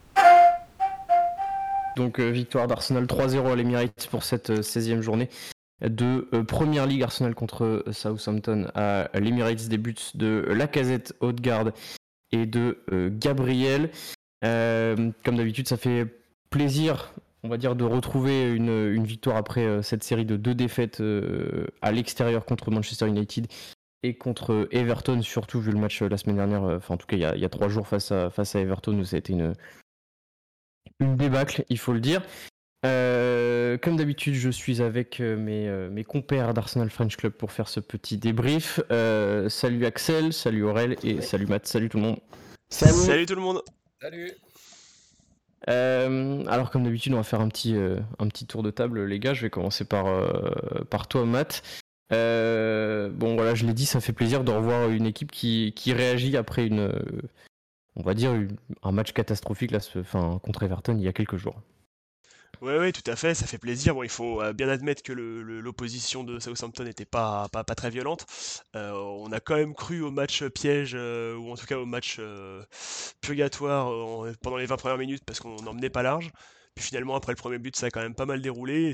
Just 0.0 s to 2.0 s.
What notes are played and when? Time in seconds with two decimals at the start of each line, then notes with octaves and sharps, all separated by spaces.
0.17 G5
0.23 F5
0.80 G5
1.09 F5
1.38 G5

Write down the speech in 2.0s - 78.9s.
Donc euh, victoire d'Arsenal 3-0 à l'Emirates pour cette 16e journée de Première Ligue. Arsenal contre Southampton à l'Emirates, des buts de Lacazette, Haute-Garde et de Gabriel. comme d'habitude, ça fait plaisir, on va dire, de retrouver une, une victoire après cette série de deux défaites à l'extérieur contre Manchester United et contre Everton, surtout vu le match euh, la semaine dernière, euh, enfin en tout cas il y a, trois jours face à, face à Everton, ça a été une, une débâcle, il faut le dire. Euh, comme d'habitude, je suis avec mes, mes compères d'Arsenal French Club pour faire ce petit débrief. salut Axel, salut Aurel et salut Matt, salut tout le monde. Salut, tout le monde. Salut. alors comme d'habitude, on va faire un petit, un petit tour de table, les gars. Je vais commencer par, par toi, Matt. Euh, bon voilà, je l'ai dit, ça fait plaisir de revoir une équipe qui, réagit après une, on va dire, un match catastrophique là, enfin, contre Everton il y a quelques jours. Oui, oui, tout à fait, ça fait plaisir. Bon, il faut euh, bien admettre que l'opposition de Southampton n'était pas, très violente. Euh, on a quand même cru au match piège, ou en tout cas au match purgatoire pendant les 20 premières minutes parce qu'on n'en menait pas large finalement, après le premier but, ça a quand même pas mal déroulé.